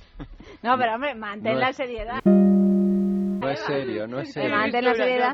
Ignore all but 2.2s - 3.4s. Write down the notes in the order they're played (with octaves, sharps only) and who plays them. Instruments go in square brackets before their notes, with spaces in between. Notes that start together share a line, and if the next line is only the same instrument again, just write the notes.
[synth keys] G3 F4 D#5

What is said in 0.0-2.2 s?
No, pero hombre, mantén No la es- seriedad.